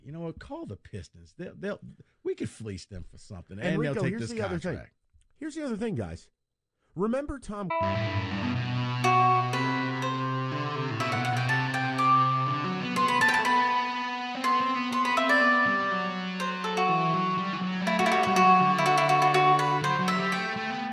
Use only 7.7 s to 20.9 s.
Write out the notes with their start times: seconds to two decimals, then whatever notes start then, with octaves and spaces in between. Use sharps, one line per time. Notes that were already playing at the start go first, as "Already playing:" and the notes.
Already playing: E4
7.81 G2
7.95 A2
8.06 G2
8.18 F#2
8.31 G2
8.42 B2
8.55 B2
9.04 F#4
9.53 C3 B4
10.02 C5
10.51 D3
10.76 C3
10.91 A2
11.00 B2 E5
11.12 F#5
11.16 B2
11.25 F#5
11.32 B2 G5
11.49 C3 A5
11.74 G5
11.98 D6
12.47 D3
12.64 F#3
12.80 B3
12.96 B3 C6
13.08 B5
13.21 B3 A5
13.28 G5
13.34 A5
13.39 A3
13.45 B3 B5
14.35 C4
14.44 B3 C6
14.60 C4
14.76 B3
14.92 B3 C6
15.05 B5
15.17 C4 E5
15.29 D5
15.41 B3
15.66 G3
15.91 F#3
16.40 C5
16.64 A4
16.77 F#4
16.89 E3
17.14 F#3
17.38 G3
17.53 E3
17.62 F#3
17.82 G3
17.87 A3 E4
17.99 A3 F#4
18.06 E4
18.12 G3 F#4
18.23 F#4
18.27 G3
18.36 F#3 F#4
18.61 D3
18.78 E4
18.86 F#4
18.98 E4
19.09 F#4
19.22 F#4
19.34 F#4
19.59 B4
19.83 F#3 C5
20.00 F#3
20.08 E5
20.16 G3
20.32 A3 G5
20.56 A3
20.70 B3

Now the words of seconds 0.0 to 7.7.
You know what? Call the Pistons. They'll, they'll, we could fleece them for something, and, And Rico, they'll take here's this the other thing. contract. Here's the other thing, guys. Remember Tom